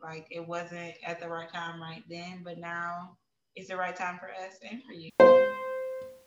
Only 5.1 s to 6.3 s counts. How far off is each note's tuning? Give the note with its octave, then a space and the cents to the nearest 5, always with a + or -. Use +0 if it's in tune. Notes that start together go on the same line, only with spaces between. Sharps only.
C5 -10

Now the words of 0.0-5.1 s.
Like it wasn't at the right time right then, but now it's the right time for us and for you.